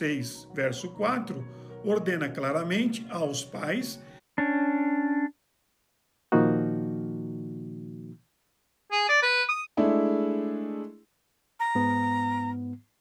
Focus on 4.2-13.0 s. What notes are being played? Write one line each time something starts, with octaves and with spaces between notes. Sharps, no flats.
C#4 D4
A#2 D#3 F3 A#3 D#4 F#4
G#4
D5
B4
D#6
G#3 A3 D4 E4 G#4
A#5
G#2 B3